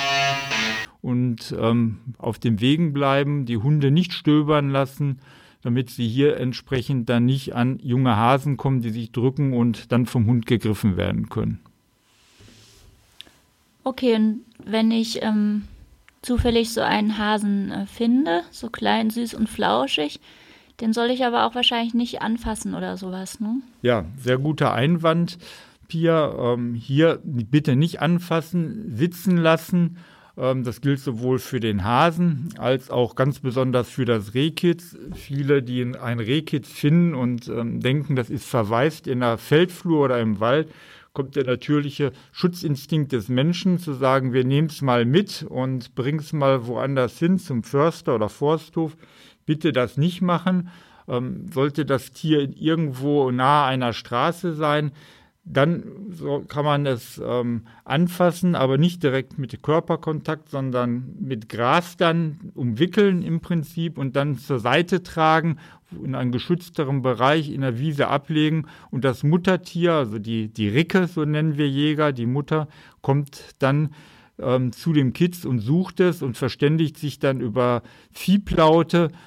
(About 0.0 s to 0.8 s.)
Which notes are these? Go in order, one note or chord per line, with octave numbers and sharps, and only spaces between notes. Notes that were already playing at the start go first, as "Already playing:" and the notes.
Already playing: C#3
A2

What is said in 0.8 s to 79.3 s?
und ähm, auf den Wegen bleiben, die Hunde nicht stöbern lassen, damit sie hier entsprechend dann nicht an junge Hasen kommen, die sich drücken und dann vom Hund gegriffen werden können. Okay, und wenn ich ähm, zufällig so einen Hasen äh, finde, so klein, süß und flauschig, den soll ich aber auch wahrscheinlich nicht anfassen oder sowas, ne? Ja, sehr guter Einwand, Pia. Ähm, hier bitte nicht anfassen, sitzen lassen. Ähm, das gilt sowohl für den Hasen als auch ganz besonders für das Rehkitz. Viele, die ein Rehkitz finden und ähm, denken, das ist verwaist in der Feldflur oder im Wald, kommt der natürliche Schutzinstinkt des Menschen zu sagen, wir nehmen es mal mit und bringen es mal woanders hin, zum Förster oder Forsthof. Bitte das nicht machen. Ähm, sollte das Tier irgendwo nahe einer Straße sein, dann so kann man es ähm, anfassen, aber nicht direkt mit Körperkontakt, sondern mit Gras dann umwickeln im Prinzip und dann zur Seite tragen, in einen geschützteren Bereich in der Wiese ablegen und das Muttertier, also die, die Ricke, so nennen wir Jäger, die Mutter, kommt dann ähm, zu dem Kitz und sucht es und verständigt sich dann über Viehplaute